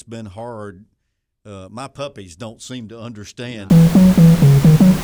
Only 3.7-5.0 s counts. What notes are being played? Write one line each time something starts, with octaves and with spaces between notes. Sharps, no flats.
E3
F#3
E3
C#3
D#3
F#3